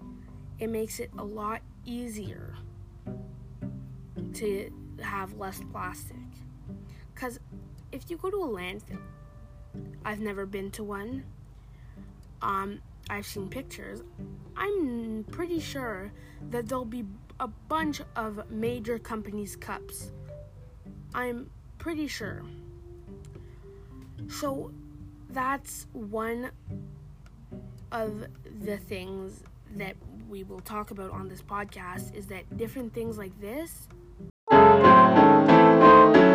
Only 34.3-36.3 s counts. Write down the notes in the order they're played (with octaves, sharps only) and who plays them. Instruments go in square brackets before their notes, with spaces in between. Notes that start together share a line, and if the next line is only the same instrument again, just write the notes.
[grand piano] F#2 C#3 G#3 C#4 G#4 [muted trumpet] A4
[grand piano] A2 F#3 C4 [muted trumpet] C5
[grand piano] D#3 G#3 C#4 [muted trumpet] A4
[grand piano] E3 A3 C4 E4 [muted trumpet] A4
[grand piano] D#3 A3 D#4 [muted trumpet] C5
[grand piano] F#3 C#4 E4 A4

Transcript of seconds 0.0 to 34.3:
It makes it a lot easier to have less plastic. Cuz if you go to a landfill, I've never been to one. Um I've seen pictures. I'm pretty sure that there'll be a bunch of major companies' cups. I'm pretty sure. So that's one of the things that we will talk about on this podcast is that different things like this